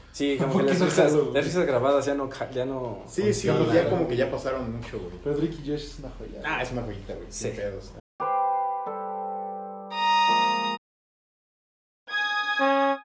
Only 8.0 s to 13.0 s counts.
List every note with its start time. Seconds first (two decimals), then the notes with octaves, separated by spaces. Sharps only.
8.20 G4 B4 C5
8.86 G3 A4 G5
9.95 A#5 D#6
10.28 F3 G#3 A#3
12.11 G#5 D#6 G#6
12.60 C#4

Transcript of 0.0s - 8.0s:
Sí, como ¿Por que las no risas, las risas grabadas ya no, ya no Sí, sí, ya como que ya pasaron mucho, güey. Pero Drake y Josh es una joya. Ah, es una joyita, güey, sin pedos.